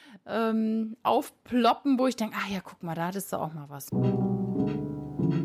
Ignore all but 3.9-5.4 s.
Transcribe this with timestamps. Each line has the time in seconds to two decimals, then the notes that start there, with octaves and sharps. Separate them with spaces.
3.92 C2 B2 G#3
4.02 G3
4.11 F#3
4.20 G3
4.55 D2 D3 G#3
5.19 D2 C#3 E3 F3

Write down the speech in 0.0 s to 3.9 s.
ähm, aufploppen, wo ich denke, ah ja, guck mal, da hattest du auch mal was